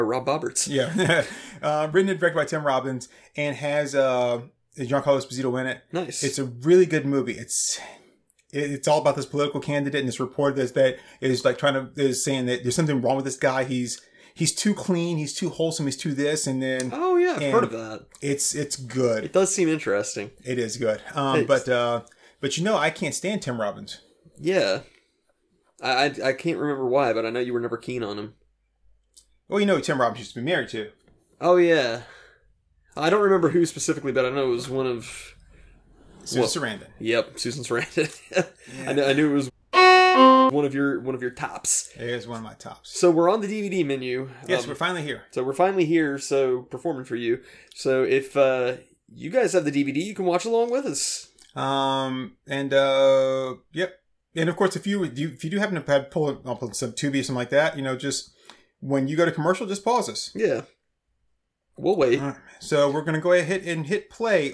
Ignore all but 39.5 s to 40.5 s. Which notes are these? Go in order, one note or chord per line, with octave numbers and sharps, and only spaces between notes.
F#4
C4